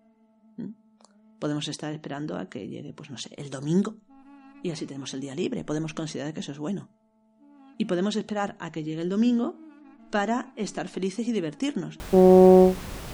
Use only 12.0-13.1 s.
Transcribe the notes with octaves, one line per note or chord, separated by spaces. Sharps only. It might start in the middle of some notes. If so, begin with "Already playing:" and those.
F#3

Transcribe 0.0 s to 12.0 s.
¿Mm? Podemos estar esperando a que llegue, pues no sé, el domingo y así tenemos el día libre. Podemos considerar que eso es bueno. Y podemos esperar a que llegue el domingo para estar felices y divertirnos.